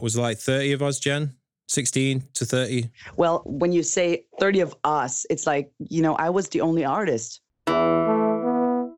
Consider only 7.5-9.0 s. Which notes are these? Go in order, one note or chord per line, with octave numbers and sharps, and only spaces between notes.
E2 E3
A3
B3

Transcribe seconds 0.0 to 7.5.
Was like 30 of us, Jen? 16 to 30? Well, when you say 30 of us, it's like, you know, I was the only artist.